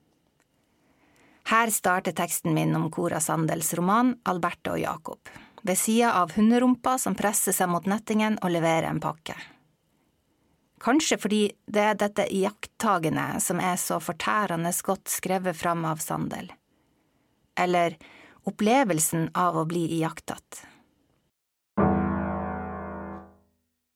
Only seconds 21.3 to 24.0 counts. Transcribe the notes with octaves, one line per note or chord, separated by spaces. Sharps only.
G1 E2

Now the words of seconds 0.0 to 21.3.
Her starter teksten min om Cora Sandels roman Alberte og Jakob, ved sida av hunderumpa som presser seg mot nettingen og leverer en pakke. Kanskje fordi det er dette iakttagende som er så fortærende godt skrevet fram av Sandel. Eller opplevelsen av å bli iakttatt.